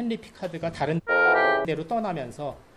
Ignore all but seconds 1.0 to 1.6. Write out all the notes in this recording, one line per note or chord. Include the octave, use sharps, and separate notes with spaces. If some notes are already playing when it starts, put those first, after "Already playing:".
F2 A#4
E3 F#4
G4
C#3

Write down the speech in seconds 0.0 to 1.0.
헨리 피카드가 다른